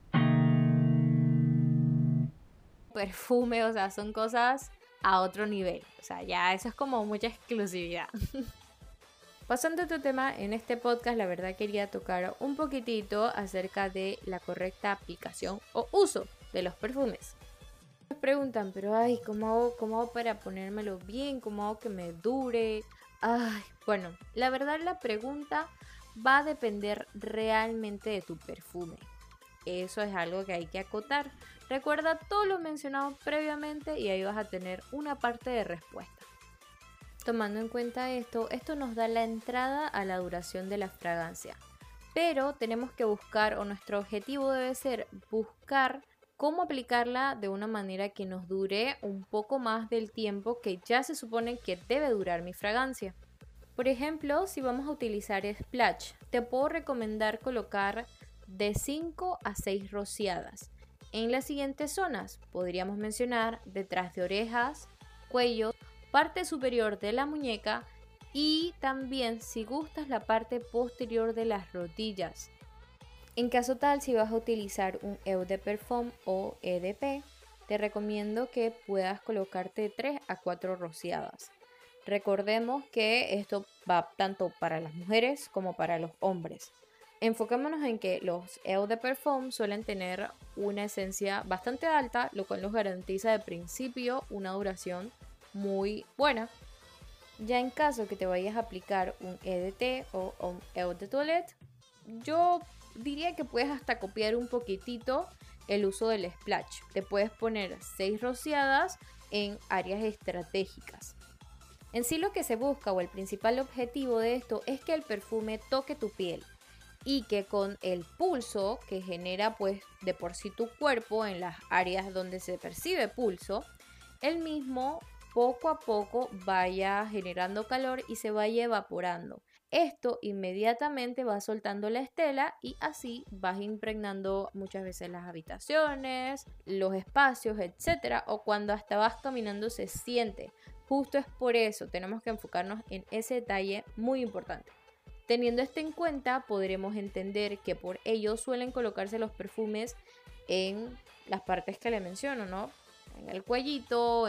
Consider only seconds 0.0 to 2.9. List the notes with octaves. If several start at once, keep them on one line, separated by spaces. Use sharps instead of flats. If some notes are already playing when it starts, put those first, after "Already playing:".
C3 D#3 A3 A#3 D#4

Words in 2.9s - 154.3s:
perfume, o sea, son cosas a otro nivel. O sea, ya eso es como mucha exclusividad. Pasando a otro tema, en este podcast la verdad quería tocar un poquitito acerca de la correcta aplicación o uso de los perfumes. Me preguntan, pero ay, ¿cómo hago, ¿cómo para ponérmelo bien? ¿Cómo hago que me dure? Ay, bueno, la verdad la pregunta va a depender realmente de tu perfume. Eso es algo que hay que acotar. Recuerda todo lo mencionado previamente y ahí vas a tener una parte de respuesta. Tomando en cuenta esto, esto nos da la entrada a la duración de la fragancia. Pero tenemos que buscar, o nuestro objetivo debe ser buscar cómo aplicarla de una manera que nos dure un poco más del tiempo que ya se supone que debe durar mi fragancia. Por ejemplo, si vamos a utilizar splash, te puedo recomendar colocar de 5 a 6 rociadas. En las siguientes zonas podríamos mencionar detrás de orejas, cuello, parte superior de la muñeca y también si gustas la parte posterior de las rodillas. En caso tal, si vas a utilizar un Eau de Perfume o EDP, te recomiendo que puedas colocarte 3 a 4 rociadas. Recordemos que esto va tanto para las mujeres como para los hombres. Enfocémonos en que los Eau de Perfume suelen tener una esencia bastante alta, lo cual nos garantiza de principio una duración muy buena. Ya en caso que te vayas a aplicar un EDT o un Eau de Toilette, yo diría que puedes hasta copiar un poquitito el uso del splash. Te puedes poner 6 rociadas en áreas estratégicas. En sí lo que se busca o el principal objetivo de esto es que el perfume toque tu piel y que con el pulso que genera pues de por sí tu cuerpo en las áreas donde se percibe pulso, el mismo poco a poco vaya generando calor y se vaya evaporando. Esto inmediatamente va soltando la estela y así vas impregnando muchas veces las habitaciones, los espacios, etcétera, o cuando hasta vas caminando se siente. Justo es por eso tenemos que enfocarnos en ese detalle muy importante. Teniendo esto en cuenta, podremos entender que por ello suelen colocarse los perfumes en las partes que le menciono, ¿no? En el cuellito,